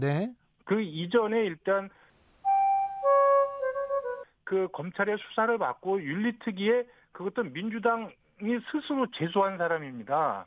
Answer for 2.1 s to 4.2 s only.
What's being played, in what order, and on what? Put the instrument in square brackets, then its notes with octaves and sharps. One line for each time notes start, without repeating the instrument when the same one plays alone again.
[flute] G5
C#5
C5
C#5
C#5
B4